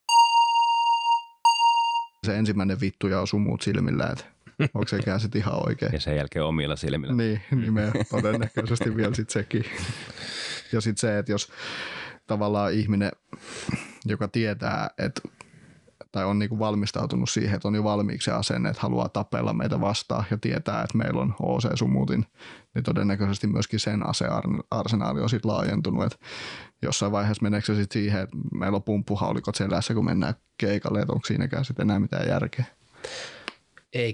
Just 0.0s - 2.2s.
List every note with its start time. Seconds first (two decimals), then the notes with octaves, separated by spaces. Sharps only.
0.09 A#5
1.45 A#5